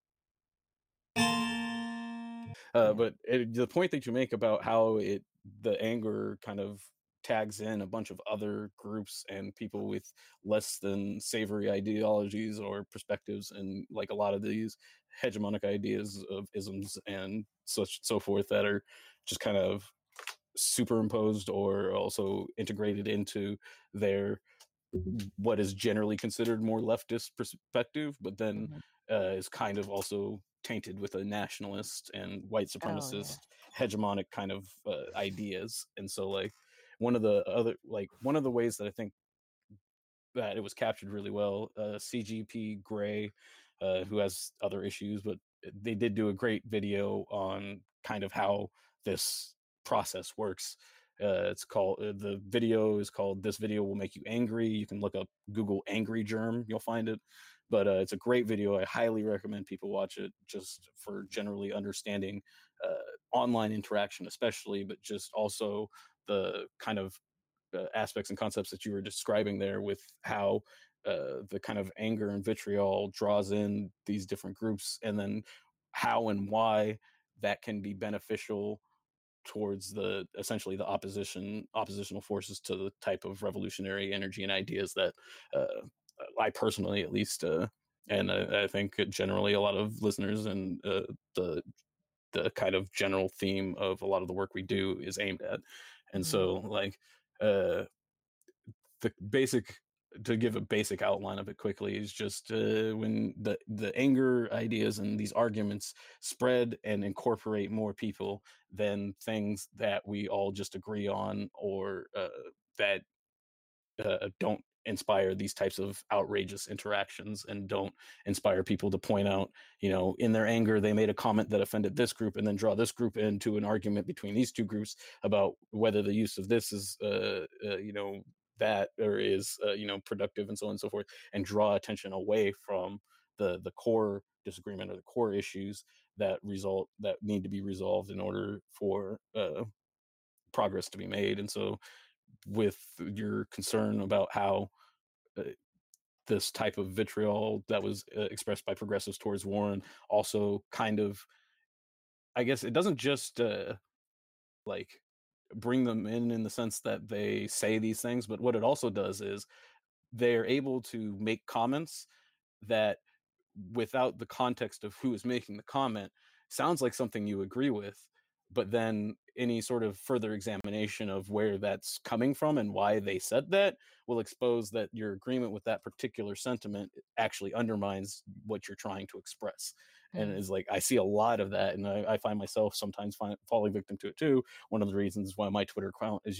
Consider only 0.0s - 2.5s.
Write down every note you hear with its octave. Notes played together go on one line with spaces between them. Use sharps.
A#3 A5 C6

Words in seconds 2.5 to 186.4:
Uh, yeah. But it, the point that you make about how it, the anger kind of tags in a bunch of other groups and people with less than savory ideologies or perspectives, and like a lot of these hegemonic ideas of isms and such so forth that are just kind of superimposed or also integrated into their what is generally considered more leftist perspective, but then mm-hmm. uh, is kind of also tainted with a nationalist and white supremacist oh, yeah. hegemonic kind of uh, ideas. And so, like one of the other, like one of the ways that I think that it was captured really well, uh, CGP Grey, uh, who has other issues, but they did do a great video on kind of how this process works uh, it's called uh, the video is called "This Video Will Make You Angry." You can look up Google "angry germ," you'll find it. But uh, it's a great video. I highly recommend people watch it, just for generally understanding uh, online interaction, especially, but just also the kind of uh, aspects and concepts that you were describing there, with how the kind of anger and vitriol draws in these different groups, and then how and why that can be beneficial towards the essentially the opposition oppositional forces to the type of revolutionary energy and ideas that uh, I personally at least uh, and I, I, think generally a lot of listeners and uh, the the kind of general theme of a lot of the work we do is aimed at and so mm-hmm. like uh, the basic to give a basic outline of it quickly is just uh, when the the anger ideas and these arguments spread and incorporate more people than things that we all just agree on or uh, that uh, don't inspire these types of outrageous interactions and don't inspire people to point out you know in their anger they made a comment that offended this group and then draw this group into an argument between these two groups about whether the use of this is uh, uh, you know that or is uh, you know productive and so on and so forth and draw attention away from the the core disagreement or the core issues that result that need to be resolved in order for uh, progress to be made. And so with your concern about how uh, this type of vitriol that was uh, expressed by progressives towards Warren also kind of I guess it doesn't just uh like bring them in in the sense that they say these things, but what it also does is they're able to make comments that without the context of who is making the comment sounds like something you agree with but then any sort of further examination of where that's coming from and why they said that will expose that your agreement with that particular sentiment actually undermines what you're trying to express mm. and is like i see a lot of that and i, I find myself sometimes find, falling victim to it too one of the reasons why my twitter account is